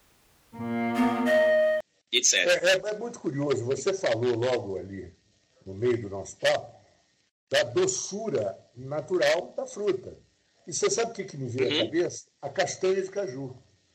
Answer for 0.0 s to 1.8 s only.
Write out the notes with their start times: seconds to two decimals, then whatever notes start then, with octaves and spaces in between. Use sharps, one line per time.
0.56 A#2 A#3
0.96 B3
1.26 D#5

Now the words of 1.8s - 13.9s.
etc. É, é, é muito curioso, você falou logo ali, no meio do nosso papo, da doçura natural da fruta. E você sabe o que, que me veio uhum. à cabeça? A castanha de caju.